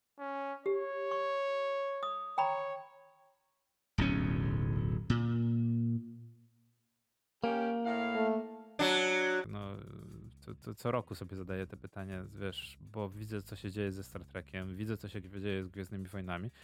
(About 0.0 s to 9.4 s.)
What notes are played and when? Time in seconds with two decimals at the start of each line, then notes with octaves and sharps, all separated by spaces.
0.19 C#4
0.66 G4 C#5
1.11 C#6
2.03 D#6
2.38 C#5 G5 A#5 B5
3.98 D1 B1 E2 C#4
5.10 A#2
7.44 A#3 C#4 G4
7.85 A2 F5
8.15 A3
8.79 F#3 D4